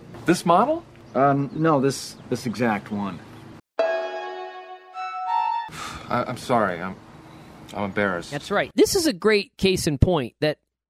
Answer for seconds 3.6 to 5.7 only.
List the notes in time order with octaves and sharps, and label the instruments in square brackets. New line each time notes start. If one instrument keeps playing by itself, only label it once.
[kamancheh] F#4 G#5 [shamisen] E5
[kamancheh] F#4
[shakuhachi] F#5 [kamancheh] E6
[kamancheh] A5 [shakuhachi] A#5